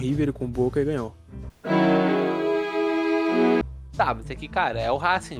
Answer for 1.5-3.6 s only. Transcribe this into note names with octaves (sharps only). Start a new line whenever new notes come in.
D#3 F#3 C#4 E4
E4 G#4
F#3 B3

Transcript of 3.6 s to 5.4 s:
Tá, mas é que, cara, é o Racing,